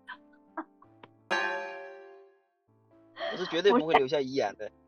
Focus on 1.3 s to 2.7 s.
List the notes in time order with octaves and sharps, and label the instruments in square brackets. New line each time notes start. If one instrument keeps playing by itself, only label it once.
[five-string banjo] F4 G4 C#5 A5